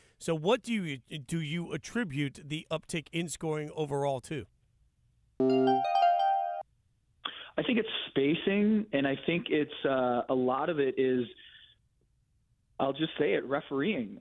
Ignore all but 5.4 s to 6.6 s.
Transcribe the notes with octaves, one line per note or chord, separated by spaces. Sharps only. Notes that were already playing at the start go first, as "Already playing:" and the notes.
Already playing: C3
F5
G5
D#5
G5
F5
G5